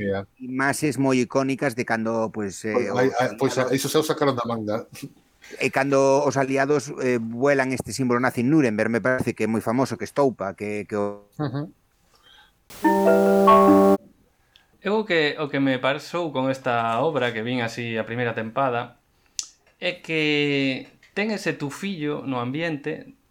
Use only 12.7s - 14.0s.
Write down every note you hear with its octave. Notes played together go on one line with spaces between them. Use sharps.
G3 E4
B4 E5
B4
E5 A5 C#6
D4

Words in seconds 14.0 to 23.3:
Eu o que, o que me pasou con esta obra que vin así a primeira tempada é que ten ese tufillo no ambiente